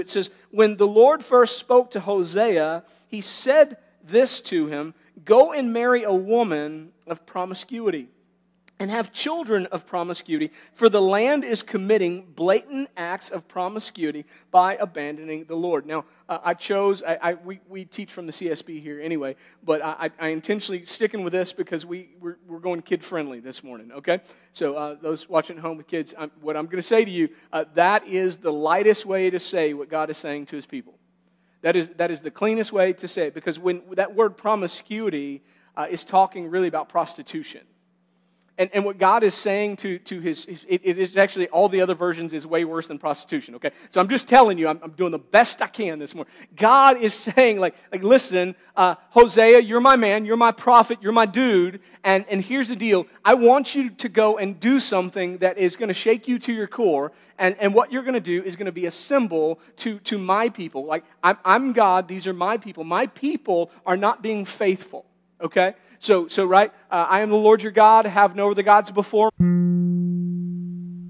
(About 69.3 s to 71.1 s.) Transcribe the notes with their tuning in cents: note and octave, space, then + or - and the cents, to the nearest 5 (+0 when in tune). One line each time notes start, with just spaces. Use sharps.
F3 +15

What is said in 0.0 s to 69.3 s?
It says, When the Lord first spoke to Hosea, he said this to him Go and marry a woman of promiscuity and have children of promiscuity, for the land is committing blatant acts of promiscuity by abandoning the Lord. Now, uh, I chose, I, I, we, we teach from the CSB here anyway, but I, I intentionally sticking with this because we, we're, we're going kid friendly this morning, okay? So, uh, those watching at home with kids, I'm, what I'm going to say to you, uh, that is the lightest way to say what God is saying to his people. That is, that is the cleanest way to say it because when that word promiscuity uh, is talking really about prostitution. And, and what God is saying to, to his, it, it is actually, all the other versions is way worse than prostitution, okay? So I'm just telling you, I'm, I'm doing the best I can this morning. God is saying, like, like listen, uh, Hosea, you're my man, you're my prophet, you're my dude, and, and here's the deal. I want you to go and do something that is going to shake you to your core, and, and what you're going to do is going to be a symbol to, to my people. Like, I'm, I'm God, these are my people. My people are not being faithful, okay? So, so right, uh, I am the Lord your God, have no other gods before